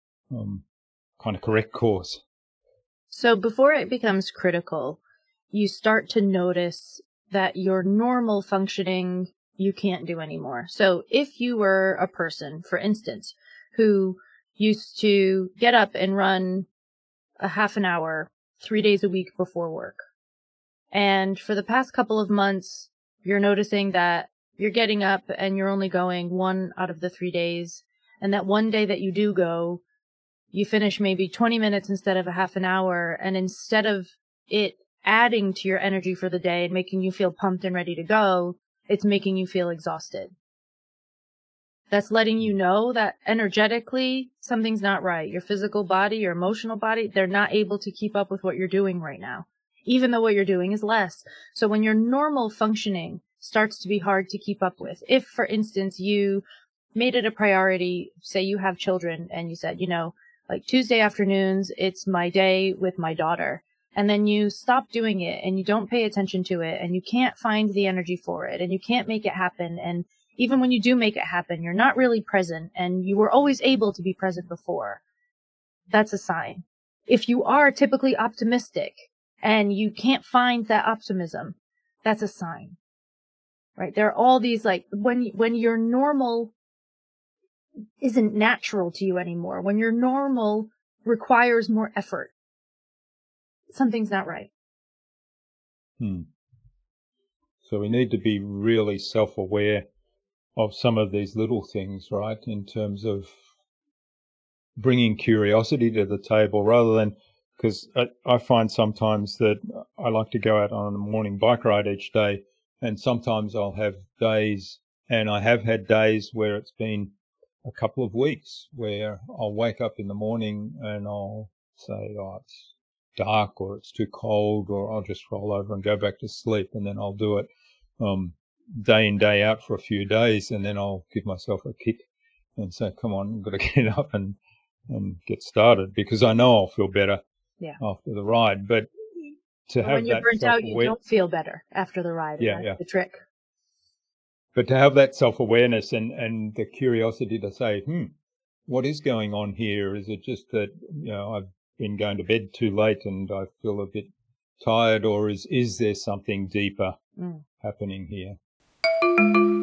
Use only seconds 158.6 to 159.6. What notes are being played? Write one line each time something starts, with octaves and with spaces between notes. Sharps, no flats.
E5
F4
G#3
F4